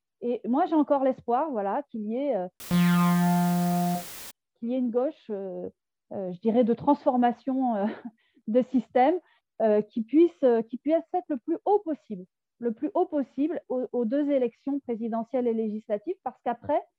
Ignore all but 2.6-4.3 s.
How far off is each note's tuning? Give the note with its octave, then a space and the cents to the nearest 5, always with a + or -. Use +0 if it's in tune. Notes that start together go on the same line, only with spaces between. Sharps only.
F3 +10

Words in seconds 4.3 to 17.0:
qu'il y ait une gauche je dirais de transformation de système qui puisse qui puisse être le plus haut possible le plus haut possible aux deux élections présidentielles et législatives parce qu'après